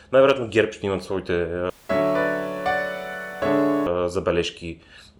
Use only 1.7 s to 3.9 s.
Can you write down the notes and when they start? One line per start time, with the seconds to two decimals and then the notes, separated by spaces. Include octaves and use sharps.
1.89 D3 F#3 C#4 C#5 E5
2.15 B4 D5
2.66 D5 F#5
3.42 D3 G#3 D4 C#5 E5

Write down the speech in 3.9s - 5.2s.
забележки.